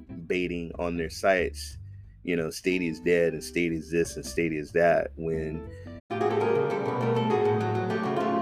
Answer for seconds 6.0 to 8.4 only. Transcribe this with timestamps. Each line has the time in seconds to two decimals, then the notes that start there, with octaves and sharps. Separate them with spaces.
6.10 A2 F4 G4
6.21 F#4 G#4
6.26 A3 G4 A4
6.40 G3 G#4 A#4
6.55 C#3
6.70 G3 G4 A4
6.86 B2 B4
7.01 A3 A#4
7.15 A3 A4
7.30 A2 F#4 G#4
7.45 A2
7.61 F#3
7.75 F#3
7.90 A3 G4
8.03 C#3 F#4
8.16 A3 F4